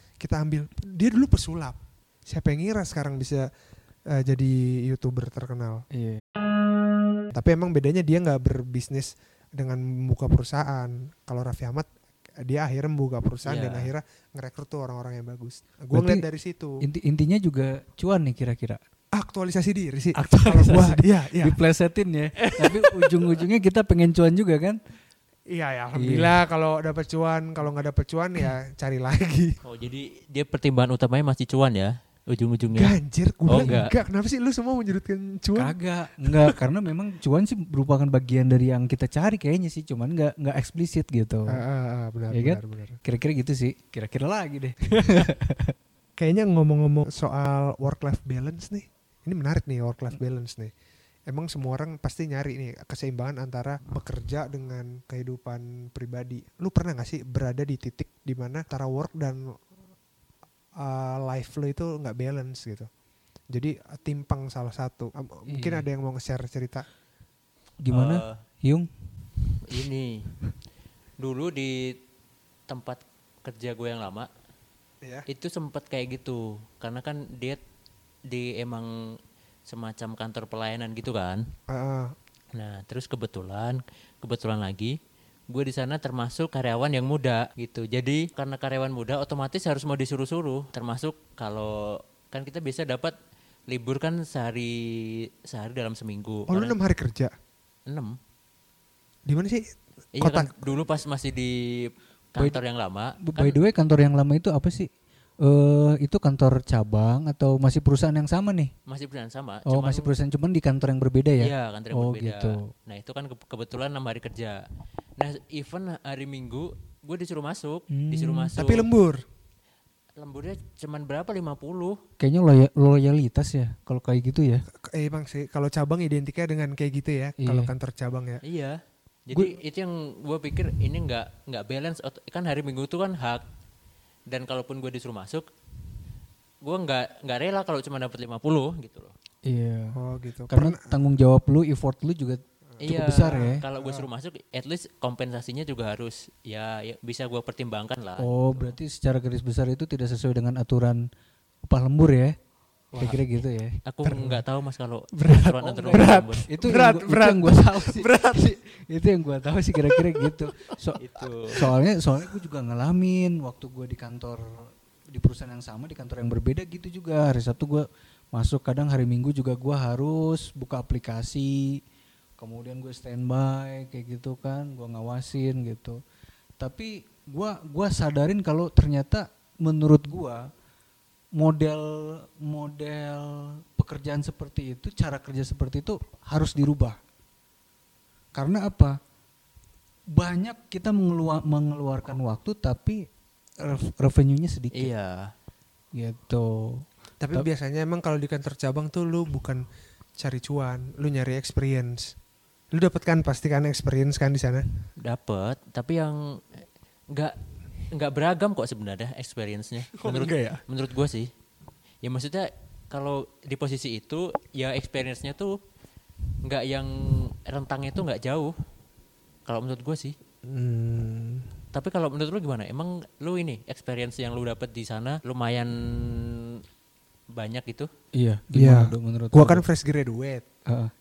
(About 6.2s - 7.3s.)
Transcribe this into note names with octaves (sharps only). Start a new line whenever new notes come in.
G#3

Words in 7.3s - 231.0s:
Tapi emang bedanya dia nggak berbisnis dengan membuka perusahaan. Kalau Raffi Ahmad dia akhirnya membuka perusahaan Iya. dan akhirnya ngerekrut tuh orang-orang yang bagus. Gue ngeliat dari situ. Inti intinya juga cuan nih kira-kira. Aktualisasi diri sih. Aktualisasi Kalau gua, diri. iya, iya. Diplesetin ya. Tapi ujung-ujungnya kita pengen cuan juga kan? Iya, ya, alhamdulillah kalau dapat cuan, kalau nggak dapat cuan ya cari lagi. Oh jadi dia pertimbangan utamanya masih cuan ya ujung-ujungnya. Ganjir, gue Oh, enggak. enggak. Kenapa sih lu semua menyudutkan cuan? Kagak. Enggak, karena memang cuan sih merupakan bagian dari yang kita cari kayaknya sih, cuman enggak enggak eksplisit gitu. Ah, ah, ah, benar, Iya kan? benar, benar. Kira-kira gitu sih. Kira-kira lagi deh. Kayaknya ngomong-ngomong soal work life balance nih. Ini menarik nih work life balance nih. Emang semua orang pasti nyari nih keseimbangan antara bekerja dengan kehidupan pribadi. Lu pernah gak sih berada di titik di mana antara work dan uh, life lo itu nggak balance gitu? Jadi uh, timpang salah satu. Um, Mungkin Iya. ada yang mau nge-share cerita. Gimana? Hyung? Eh, ini dulu di tempat kerja gue yang lama Ya. itu sempat kayak gitu karena kan dia di emang semacam kantor pelayanan gitu kan. Ah. Nah, terus kebetulan, kebetulan lagi gue di sana termasuk karyawan yang muda gitu. Jadi karena karyawan muda otomatis harus mau disuruh-suruh. Termasuk kalau kan kita biasa dapat libur kan sehari sehari dalam seminggu. oh lu enam hari kerja? enam. Di mana sih? Iya Kota. kan dulu pas masih di kantor yang lama. Kan By the way, kantor yang lama itu apa sih? Eh itu kantor cabang atau masih perusahaan yang sama nih? masih perusahaan sama. Oh, cuman- masih perusahaan cuman di kantor yang berbeda ya? Iya, kantor yang oh, berbeda. gitu. Nah, itu kan ke- kebetulan enam hari kerja. Nah, even hari Minggu gue disuruh masuk, Hmm, disuruh masuk. Tapi lembur. lemburnya cuman berapa 50 Kayaknya loya- loyalitas ya kalau kayak gitu ya. Eh, emang sih kalau cabang identiknya dengan kayak gitu ya Iya. kalau kantor cabang ya Iya. Jadi itu yang gue pikir ini nggak nggak balance. Kan hari Minggu itu kan hak. Dan kalaupun gue disuruh masuk, gue nggak nggak rela kalau cuma dapat 50 gitu loh. Iya. oh gitu Karena Pernah- tanggung jawab lu, effort lu juga cukup Iya. besar ya. Kalau gue suruh masuk, at least kompensasinya juga harus ya, ya bisa gue pertimbangkan lah. Oh, berarti secara garis besar itu tidak sesuai dengan aturan upah lembur ya? Kira-kira gitu ya. Aku nggak tahu mas kalau Berat. aturan Oh, berat. lembur. Itu Berat, yang gua, berat. Itu yang gua tahu sih. Berat. itu yang gua tahu sih kira-kira gitu. So, Itu. soalnya soalnya gue juga ngalamin waktu gue di kantor di perusahaan yang sama di kantor yang berbeda gitu juga hari Sabtu gue masuk kadang hari Minggu juga gue harus buka aplikasi kemudian gue standby kayak gitu kan gue ngawasin gitu. Tapi gue gua sadarin kalau ternyata menurut gue model model pekerjaan seperti itu cara kerja seperti itu harus dirubah. Karena apa? Banyak kita mengelua- mengeluarkan waktu tapi rev- revenue-nya sedikit. Iya. gitu. Tapi Tap- biasanya emang kalau di kantor cabang tuh lu bukan cari cuan lu nyari experience lu dapet kan pasti kan experience kan di sana Dapat, tapi yang nggak nggak beragam kok sebenarnya experience-nya. Menurut ya? menurut gue sih. Ya maksudnya kalau di posisi itu ya experience-nya tuh nggak yang rentangnya tuh nggak jauh. Kalau menurut gue sih. Hmm. Tapi kalau menurut lu gimana? Emang lu ini experience yang lu dapet di sana lumayan banyak gitu? iya Iya. gimana Dok, menurut Gua kan fresh graduate, Heeh.